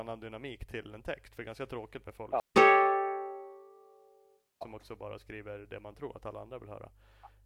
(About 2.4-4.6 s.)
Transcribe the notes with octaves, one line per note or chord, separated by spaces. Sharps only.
G4 A4 C#5 D#5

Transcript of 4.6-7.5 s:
som också bara skriver det man tror att alla andra vill höra.